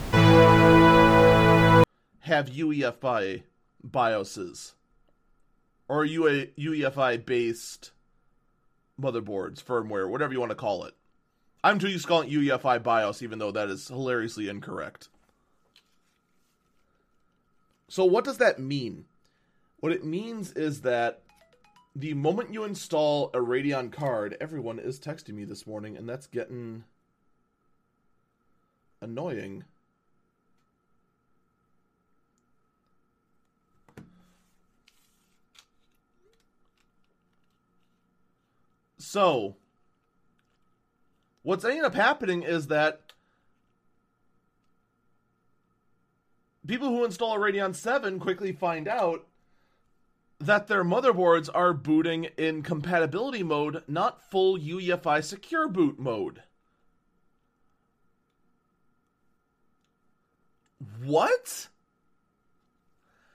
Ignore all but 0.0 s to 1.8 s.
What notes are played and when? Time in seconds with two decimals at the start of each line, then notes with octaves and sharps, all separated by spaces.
0.12 A2 E3 B4